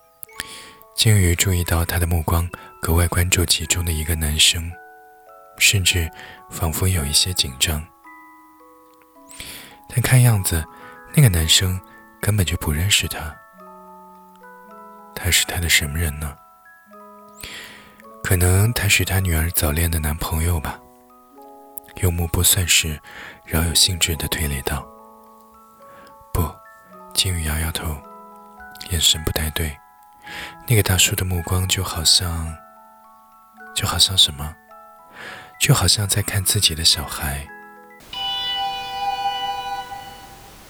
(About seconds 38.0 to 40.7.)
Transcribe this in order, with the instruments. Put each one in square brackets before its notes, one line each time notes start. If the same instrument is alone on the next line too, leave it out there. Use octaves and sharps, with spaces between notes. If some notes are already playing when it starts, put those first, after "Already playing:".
[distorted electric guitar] B4 [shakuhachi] G5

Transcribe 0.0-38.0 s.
金鱼注意到他的目光格外关注其中的一个男生，甚至仿佛有一些紧张。但看样子，那个男生根本就不认识他。他是他的什么人呢？可能他是他女儿早恋的男朋友吧。用目不算是，饶有兴致的推理道：“不。”金宇摇摇头，眼神不太对。那个大叔的目光就好像，就好像什么？就好像在看自己的小孩。